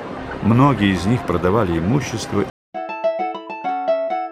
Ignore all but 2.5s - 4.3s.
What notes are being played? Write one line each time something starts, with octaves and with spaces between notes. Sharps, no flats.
E4 A4 F#5
A5
E5
E4 A4 F#5
B5
A5
C#4 A4 F#5
E5
E4 A4 F#5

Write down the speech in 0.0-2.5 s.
Многие из них продавали имущество